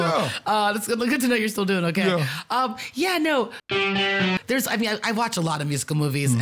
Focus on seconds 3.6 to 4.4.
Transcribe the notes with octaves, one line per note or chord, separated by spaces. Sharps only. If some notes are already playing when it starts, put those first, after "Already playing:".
G3
G3
F#3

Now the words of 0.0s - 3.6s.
Yeah. Uh, that's good. good to know you're still doing okay." Yeah. Um, yeah, no.